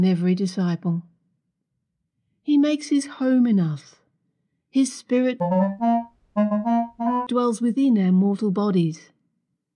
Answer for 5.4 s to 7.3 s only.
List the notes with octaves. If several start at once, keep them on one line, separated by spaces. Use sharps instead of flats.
F3
F#3
G3
A#3
G#3
G#3
A#3
A#3
B3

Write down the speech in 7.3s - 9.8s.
dwells within our mortal bodies.